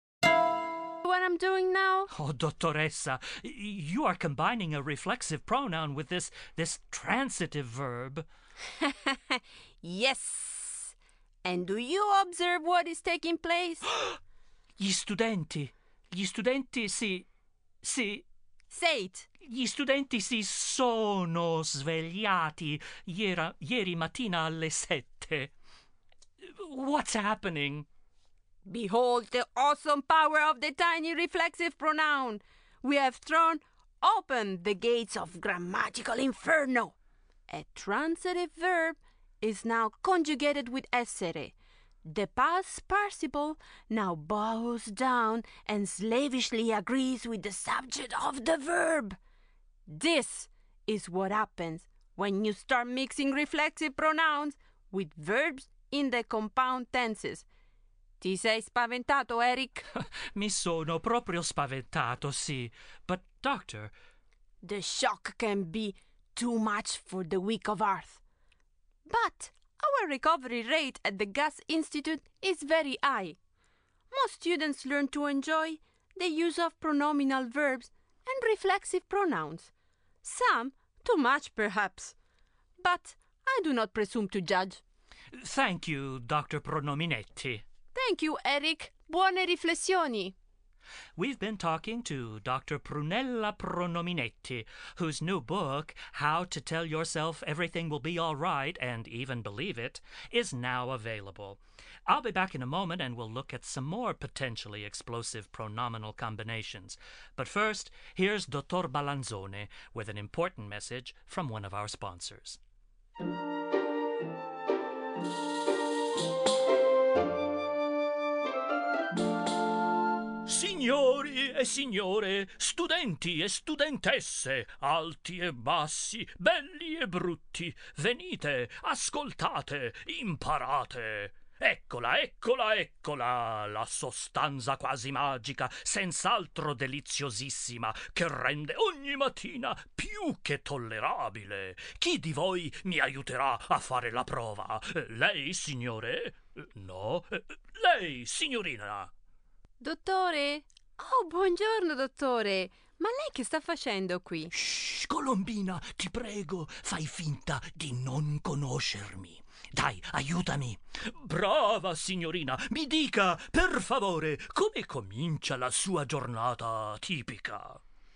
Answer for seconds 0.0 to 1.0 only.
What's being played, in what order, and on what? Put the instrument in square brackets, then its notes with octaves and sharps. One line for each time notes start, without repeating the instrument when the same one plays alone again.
[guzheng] E4 F5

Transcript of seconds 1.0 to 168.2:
what I'm doing now? Oh, Dottoressa, you are combining a reflexive pronoun with this this transitive verb. yes. And do you observe what is taking place? Gli studenti, gli studenti si si Say it. Gli studenti si sono svegliati ieri, ieri mattina alle sette. What's happening? Behold the awesome power of the tiny reflexive pronoun. We have thrown open the gates of grammatical inferno. A transitive verb is now conjugated with essere. The past participle now bows down and slavishly agrees with the subject of the verb. This is what happens when you start mixing reflexive pronouns with verbs in the compound tenses. Ti sei spaventato, Eric? Mi sono proprio spaventato, sì. But, doctor. The shock can be too much for the weak of heart. But our recovery rate at the Gas Institute is very high. Most students learn to enjoy the use of pronominal verbs and reflexive pronouns. Some too much, perhaps. But I do not presume to judge. Thank you, Dr. Pronominetti. Thank you, Eric. Buone riflessioni. We've been talking to Dr. Prunella Pronominetti, whose new book, How to Tell Yourself Everything Will Be All Right and Even Believe It, is now available. I'll be back in a moment and we'll look at some more potentially explosive pronominal combinations. But first, here's Dottor Balanzone with an important message from one of our sponsors. Signori e signore, studenti e studentesse, alti e bassi, belli e brutti, venite, ascoltate, imparate. Eccola, eccola, eccola, la sostanza quasi magica, senz'altro deliziosissima, che rende ogni mattina più che tollerabile. Chi di voi mi aiuterà a fare la prova? Lei, signore? No, lei, signorina. Dottore? Oh, buongiorno, dottore. Ma lei che sta facendo qui? Shh, Colombina, ti prego, fai finta di non conoscermi. Dai, aiutami. Brava, signorina, mi dica, per favore, come comincia la sua giornata tipica?